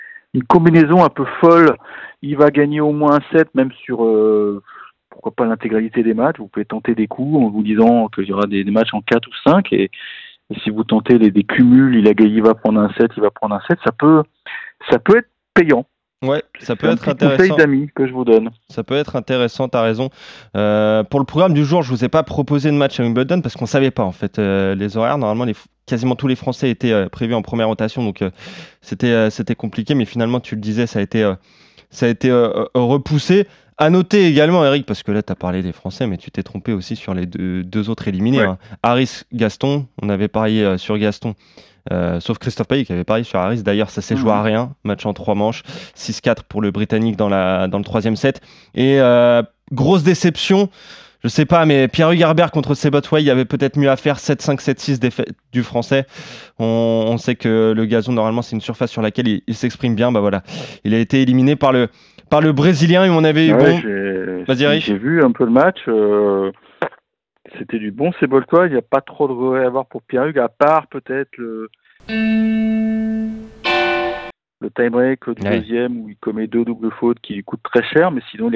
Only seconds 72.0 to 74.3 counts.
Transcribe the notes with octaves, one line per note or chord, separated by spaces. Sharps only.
A3
F4 B4 D5 F#5 G5 A5